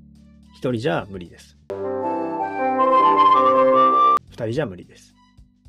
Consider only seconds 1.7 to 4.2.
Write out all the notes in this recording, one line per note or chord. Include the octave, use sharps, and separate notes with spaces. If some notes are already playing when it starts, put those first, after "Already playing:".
Already playing: G2
C4
E3 A5
G2
G2 G5
C4
E3 C6
C6
G2
A5
G2 C6
C6
C4 D6
D6
C3 C6
C2 D6
C2 D6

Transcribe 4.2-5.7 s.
二人じゃ無理です。